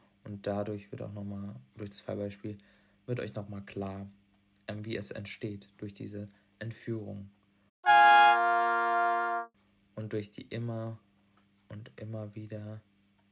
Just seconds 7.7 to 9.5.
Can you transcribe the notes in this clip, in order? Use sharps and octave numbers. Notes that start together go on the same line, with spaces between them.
A#3 F4 F5 G#5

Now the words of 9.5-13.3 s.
und durch die immer und immer wieder